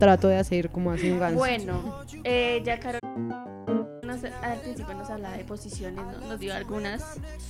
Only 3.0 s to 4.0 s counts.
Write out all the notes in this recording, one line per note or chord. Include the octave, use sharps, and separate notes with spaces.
C4 G4
A#2
B3 F#5
G2
A3 A#3 C#4 D#4 A#4 D#5
D3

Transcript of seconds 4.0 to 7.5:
nos, al principio nos hablaba de posiciones, ¿no? nos dio algunas.